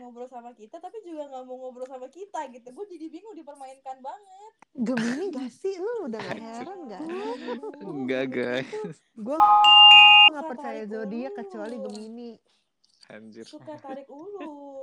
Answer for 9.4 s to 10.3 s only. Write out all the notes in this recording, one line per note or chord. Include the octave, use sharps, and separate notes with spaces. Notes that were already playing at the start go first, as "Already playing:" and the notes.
Already playing: G#5 C6 D#6
F7
D#7
F7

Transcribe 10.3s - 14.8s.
Suka gak percaya zodiak kecuali Gemini. Anjir. Suka tarik ulur.